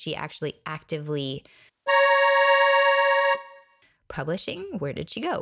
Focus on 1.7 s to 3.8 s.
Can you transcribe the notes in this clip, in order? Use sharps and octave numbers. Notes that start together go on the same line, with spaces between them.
C#5 A#5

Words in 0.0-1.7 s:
she actually actively